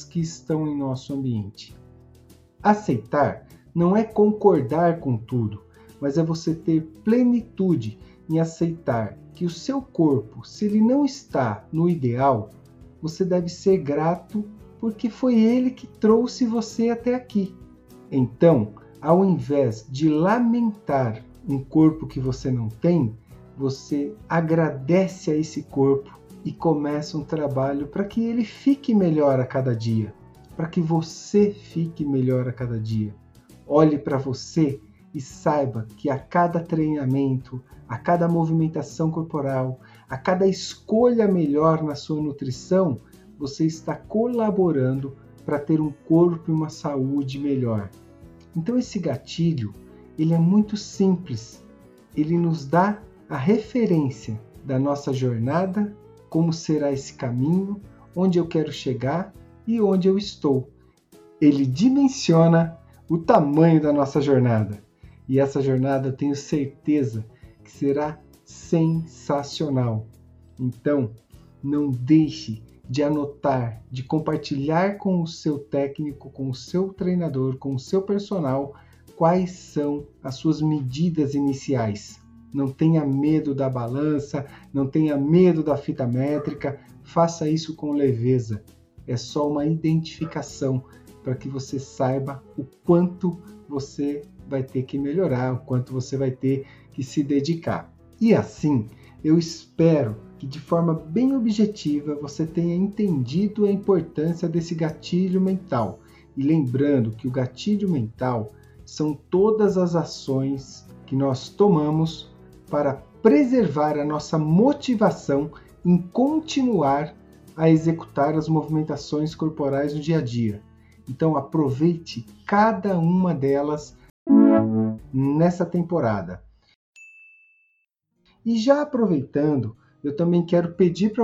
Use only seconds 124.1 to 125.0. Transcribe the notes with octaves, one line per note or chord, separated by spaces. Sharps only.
A3 C#4 E4
A2